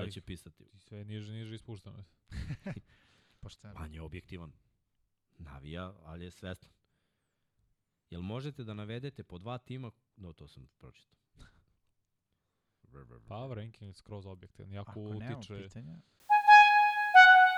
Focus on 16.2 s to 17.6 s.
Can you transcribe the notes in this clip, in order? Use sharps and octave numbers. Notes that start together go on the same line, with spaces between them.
G#5
G#5
F#5